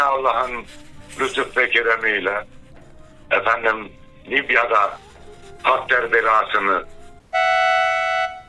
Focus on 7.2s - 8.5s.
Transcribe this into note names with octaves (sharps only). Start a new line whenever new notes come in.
E5 F#5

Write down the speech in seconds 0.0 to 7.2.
Allah'ın lütuf ve keremiyle efendim Libya'da Hakter belasını